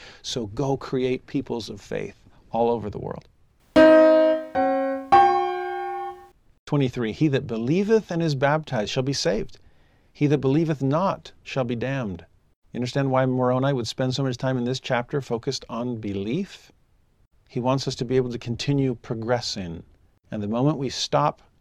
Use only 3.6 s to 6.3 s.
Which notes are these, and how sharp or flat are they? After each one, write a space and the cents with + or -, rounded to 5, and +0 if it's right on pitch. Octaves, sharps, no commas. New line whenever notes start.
C4 +0 D#4 +25
C#4 -45 F#5 +40
F#4 -40 G5 +20 C#6 -15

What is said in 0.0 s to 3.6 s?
So go create peoples of faith all over the world.